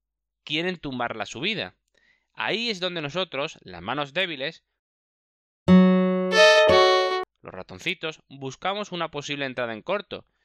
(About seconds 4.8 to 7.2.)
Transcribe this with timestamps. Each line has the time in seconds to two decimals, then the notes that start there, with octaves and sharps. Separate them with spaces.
5.68 F#3
6.32 A4 D#5
6.69 F#4 C#5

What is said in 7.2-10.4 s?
los ratoncitos, buscamos una posible entrada en corto,